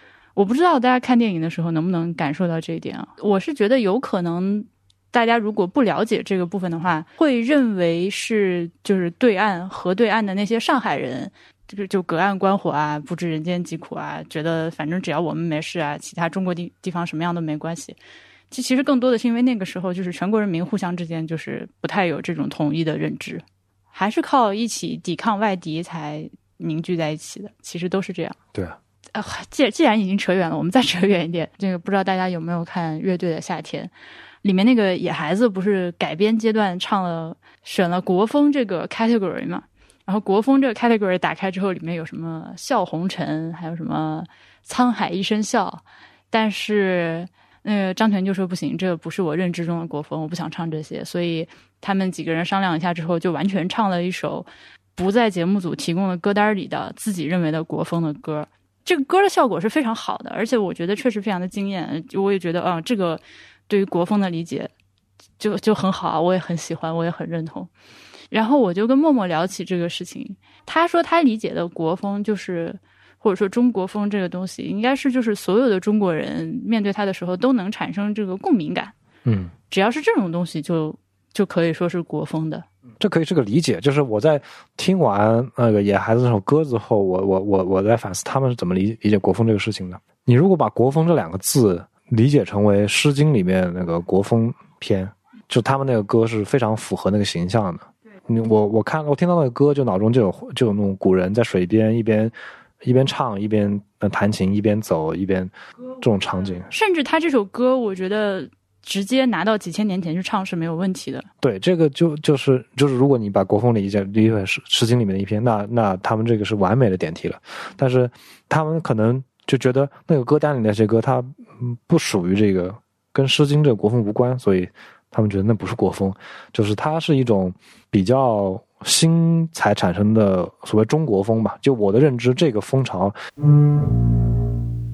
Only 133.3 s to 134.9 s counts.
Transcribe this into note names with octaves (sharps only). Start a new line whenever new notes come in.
D3
A#1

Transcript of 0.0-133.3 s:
我不知道大家看电影的时候能不能感受到这一点啊？我是觉得有可能，大家如果不了解这个部分的话，会认为是就是对岸河对岸的那些上海人，就是就隔岸观火啊，不知人间疾苦啊，觉得反正只要我们没事啊，其他中国地地方什么样都没关系。其其实更多的是因为那个时候就是全国人民互相之间就是不太有这种统一的认知，还是靠一起抵抗外敌才凝聚在一起的。其实都是这样。对啊。啊，既既然已经扯远了，我们再扯远一点。这个不知道大家有没有看《乐队的夏天》，里面那个野孩子不是改编阶段唱了选了国风这个 category 嘛？然后国风这个 category 打开之后，里面有什么笑红尘，还有什么 沧海一声笑。但是那个张全就说不行，这不是我认知中的国风，我不想唱这些。所以他们几个人商量一下之后，就完全唱了一首不在节目组提供的歌单里的自己认为的国风的歌。这个歌的效果是非常好的，而且我觉得确实非常的惊艳。我也觉得，啊，这个对于国风的理解就就很好啊，我也很喜欢，我也很认同。然后我就跟默默聊起这个事情，他说他理解的国风就是，或者说中国风这个东西，应该是就是所有的中国人面对它的时候都能产生这个共鸣感。嗯，只要是这种东西，就就可以说是国风的。这可以是个理解，就是我在听完那个野孩子那首歌之后，我我我我在反思他们是怎么理理解国风这个事情的。你如果把国风这两个字理解成为《诗经》里面那个国风篇，就他们那个歌是非常符合那个形象的。你我我看我听到那个歌，就脑中就有就有那种古人在水边一边一边唱一边弹琴一边走一边这种场景。甚至他这首歌，我觉得。直接拿到几千年前去唱是没有问题的。对，这个就就是就是，如果你把国风理解理解诗《诗经》里面的一篇，那那他们这个是完美的点题了。但是他们可能就觉得那个歌单里那些歌，它不属于这个跟《诗经》这个国风无关，所以他们觉得那不是国风，就是它是一种比较。新才产生的所谓中国风吧，就我的认知，这个风潮